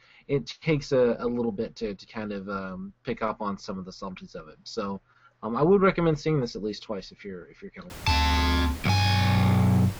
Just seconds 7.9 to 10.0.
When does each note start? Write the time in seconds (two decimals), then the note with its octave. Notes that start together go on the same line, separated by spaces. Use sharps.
8.08 D2 C4 A5
8.85 B1 G2 G#5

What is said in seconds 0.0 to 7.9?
it takes a, a little bit to, to kind of um, pick up on some of the subtleties of it. So, um, I would recommend seeing this at least twice if you're if you're kind of